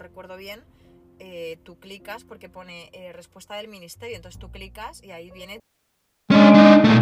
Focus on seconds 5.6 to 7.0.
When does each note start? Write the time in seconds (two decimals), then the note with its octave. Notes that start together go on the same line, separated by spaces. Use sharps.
6.31 G#3 C#4 D4
6.55 D4 D#4
6.84 A#2 A3